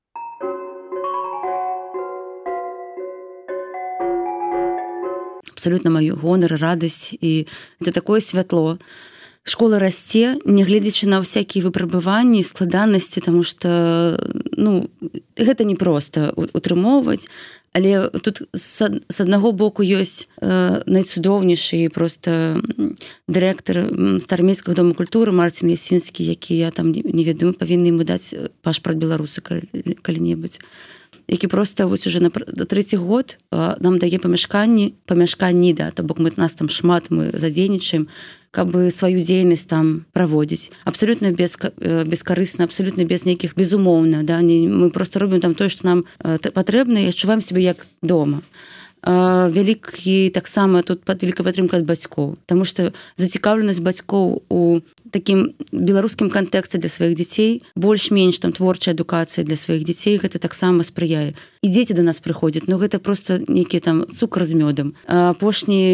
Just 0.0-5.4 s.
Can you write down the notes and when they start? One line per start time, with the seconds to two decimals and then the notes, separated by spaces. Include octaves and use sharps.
0.16 A#5
0.41 C#4 F#4 A#4 C#5
0.92 F#4 C#5
1.04 C#6
1.14 B5
1.24 A#5
1.33 G#5
1.43 F#4 C#5 F#5
1.94 F#4 B4
2.46 F#4 B4 F5
2.97 F#4 C#5
3.48 F#4 C#5 D#5
3.74 F#5
4.00 F4 G#4 C#5 F#5
4.26 G#5
4.40 G#5
4.51 F4 G#4 C#5 F#5
4.78 D#5
5.03 F#4 A#4 C#5